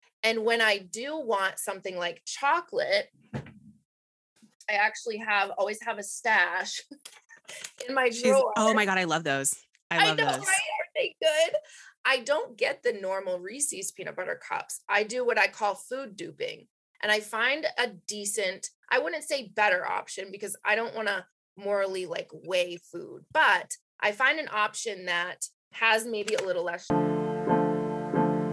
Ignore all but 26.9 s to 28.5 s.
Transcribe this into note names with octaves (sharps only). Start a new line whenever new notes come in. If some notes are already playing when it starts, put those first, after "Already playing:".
Already playing: D3 F3 A3
D3 F3 A3
D3 F3 A3